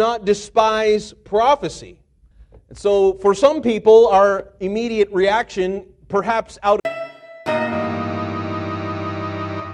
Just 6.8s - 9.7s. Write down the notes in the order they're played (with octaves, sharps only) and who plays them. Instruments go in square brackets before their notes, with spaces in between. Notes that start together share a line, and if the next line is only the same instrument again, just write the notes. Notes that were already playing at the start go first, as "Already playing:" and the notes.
[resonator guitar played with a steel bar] E5
[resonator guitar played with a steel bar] A2 A#3 D#5 [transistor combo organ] F#4
[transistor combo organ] G2 E3 D#4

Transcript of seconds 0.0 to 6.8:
not despise prophecy. And so, for some people, our immediate reaction perhaps out